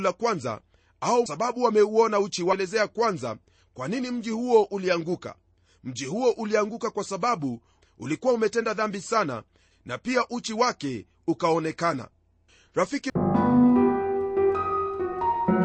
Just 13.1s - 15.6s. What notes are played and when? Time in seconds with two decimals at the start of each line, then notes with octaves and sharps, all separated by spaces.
13.15 G1
13.34 B3
13.76 G4
14.37 G4
14.55 D#6
14.99 F#4
15.21 A#5
15.48 F#3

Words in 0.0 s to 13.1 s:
la kwanza au sababu wameuona uchi waelezea kwanza kwa nini mji huo ulianguka. Mji huo ulianguka kwa sababu ulikuwa umetenda dhambi sana na pia uchi wake ukaonekana. Rafiki